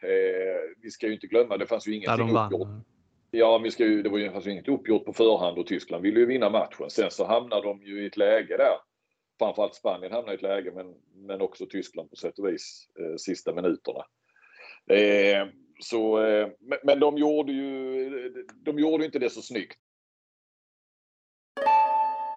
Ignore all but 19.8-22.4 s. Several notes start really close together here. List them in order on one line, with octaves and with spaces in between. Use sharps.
C#5 D#5 A5